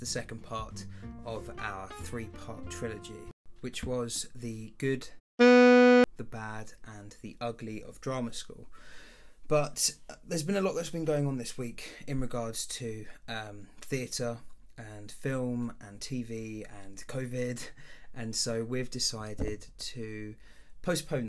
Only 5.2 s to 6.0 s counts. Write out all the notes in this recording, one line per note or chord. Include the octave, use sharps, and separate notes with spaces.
B3